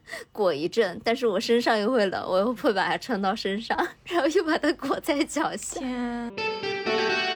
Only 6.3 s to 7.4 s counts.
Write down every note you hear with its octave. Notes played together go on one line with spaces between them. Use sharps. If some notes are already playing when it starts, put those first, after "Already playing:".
Already playing: G3
A4
G4
A3 F#4 A4
G4
F#4